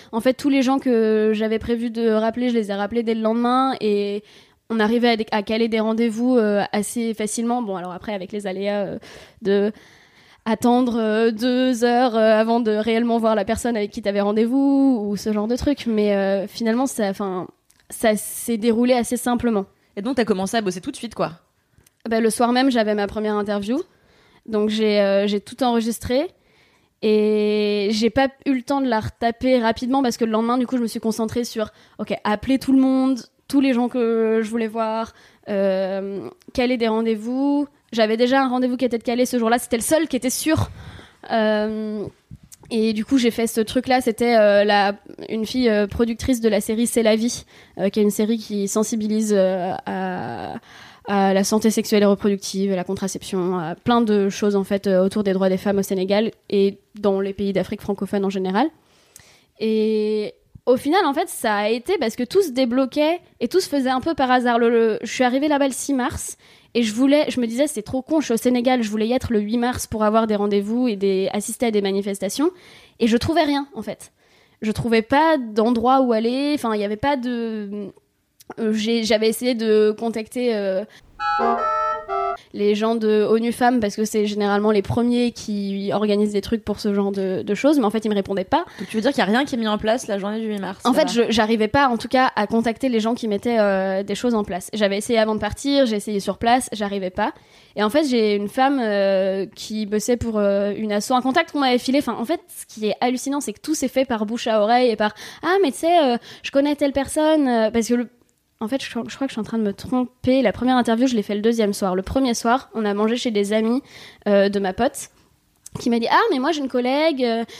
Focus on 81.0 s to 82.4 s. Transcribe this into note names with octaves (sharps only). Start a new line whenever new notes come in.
G#5 E6 F#6
A#3 G4 G#4 A#4 C5
A4 D#5
G4 E5 F5